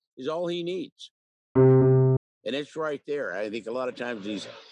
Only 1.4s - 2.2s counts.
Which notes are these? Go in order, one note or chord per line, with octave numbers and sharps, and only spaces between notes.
C3
C3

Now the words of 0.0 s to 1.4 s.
is all he needs,